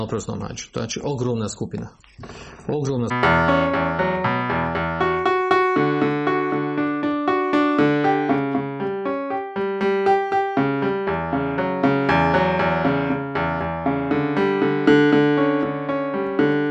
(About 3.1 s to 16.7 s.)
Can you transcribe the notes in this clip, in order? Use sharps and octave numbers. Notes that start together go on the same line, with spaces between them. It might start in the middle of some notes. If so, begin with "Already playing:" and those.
Already playing: B2
E2
C#4
E2
F#3
B2
E2
E2
F#4
F#4
F#4
D3
D3
F#4
D3
D4
D4
F#4
D4
D3
G4
C#3
C#3
G3
C#4
G4
G3
G3
G4
G4
C#3
G3
E2
C#3
F#3
C#3
E2
F#3
E2
C#3
C#3
E2
E2
C#3
D3
G3
D3
D3
D3
C#4
D3
C#4
G3
D3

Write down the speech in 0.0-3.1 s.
oprosnom mađu. Znači ogromna skupina. Ogromna